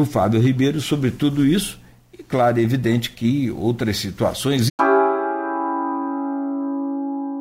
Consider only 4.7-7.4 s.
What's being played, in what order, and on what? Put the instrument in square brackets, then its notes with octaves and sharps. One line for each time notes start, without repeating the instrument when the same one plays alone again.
[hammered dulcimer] C#4 E4 G4 G#4